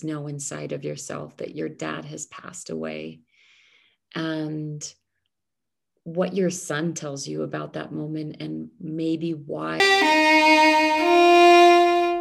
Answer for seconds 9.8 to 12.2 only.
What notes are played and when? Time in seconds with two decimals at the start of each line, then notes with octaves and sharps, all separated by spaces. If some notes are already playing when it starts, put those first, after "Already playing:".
Already playing: G4
10.04 D#4
11.02 F4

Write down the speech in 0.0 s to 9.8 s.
know inside of yourself that your dad has passed away and what your son tells you about that moment and maybe why